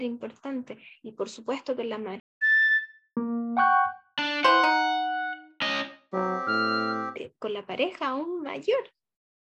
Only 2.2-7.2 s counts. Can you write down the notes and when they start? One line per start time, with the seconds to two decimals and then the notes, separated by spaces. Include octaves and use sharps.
2.42 A6
3.17 A#3
3.57 F#5 G5 C#6 F#6 G6
4.19 D4
4.44 E3 C5 F#5
4.63 D#4
5.62 C#4 D#5
6.13 F#3 C4 G4
6.47 A2 F6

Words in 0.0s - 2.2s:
importante. Y por supuesto con la,